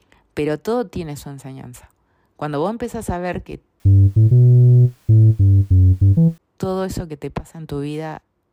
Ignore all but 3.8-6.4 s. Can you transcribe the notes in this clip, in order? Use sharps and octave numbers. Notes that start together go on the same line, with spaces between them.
G2
A2
B2
A2
G2
F#2
G2
E3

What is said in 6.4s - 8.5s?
todo eso que te pasa en tu vida